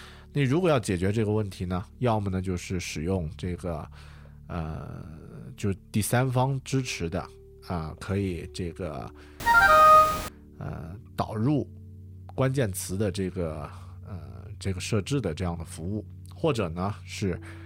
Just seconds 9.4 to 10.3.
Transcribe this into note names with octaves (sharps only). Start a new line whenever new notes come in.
A#5
F5
G5
D#5